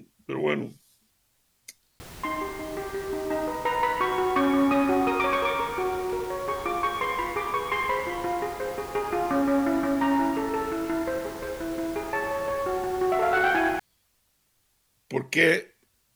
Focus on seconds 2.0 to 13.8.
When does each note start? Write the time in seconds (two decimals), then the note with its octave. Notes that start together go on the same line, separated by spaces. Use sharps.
2.23 D#4 C6
2.41 G4
2.59 D#4
2.77 G4
2.94 G4
3.13 D#4
3.30 D#4
3.48 B4
3.65 B4 A#5
3.83 B4 B5
4.00 F#4 C#6
4.18 F#4
4.36 C#4 C#6
4.54 C#4
4.71 C#4 D#6
4.89 F#4
5.07 A#4 D#6
5.20 C#5 D6
5.33 C#6
5.42 A#4 D6
5.60 A#4
5.78 F#4
5.95 F#4
6.13 A#4
6.30 C#5
6.48 G#4 C#6
6.66 F4 D6
6.83 G#4 C#6
7.01 B4 C6
7.19 F4 B5
7.36 G#4 D6
7.54 B4 C#6
7.72 G#4 C6
7.89 C5 B5
8.07 F4
8.24 F4
8.42 G#4
8.60 C5
8.78 G#4
8.95 G#4
9.13 F4
9.31 C#4
9.48 C#4
9.66 E4
9.83 C#4
10.01 C#4 A#5
10.19 E4
10.37 A4
10.54 A4
10.72 E4
10.89 E4
11.07 C5
11.25 G#4
11.42 C5
11.60 E4
11.78 E4
11.96 G#4
12.13 C#5 A5
12.31 C#5
12.48 C#5
12.66 F#4
12.84 F#4
13.01 F#4
13.12 E5
13.19 A4 F5
13.33 F#4 F#5
13.44 G5
13.55 E4 G#5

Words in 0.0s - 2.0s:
Pero bueno,